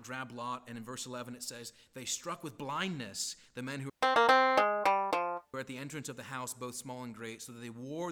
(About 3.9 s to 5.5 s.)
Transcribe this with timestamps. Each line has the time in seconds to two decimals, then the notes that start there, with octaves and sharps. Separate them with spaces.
4.02 C4
4.16 A#3
4.29 C4
4.57 G#3
4.85 G3
5.13 F3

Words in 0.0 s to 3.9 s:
grab Lot, and in verse 11 it says, They struck with blindness the men who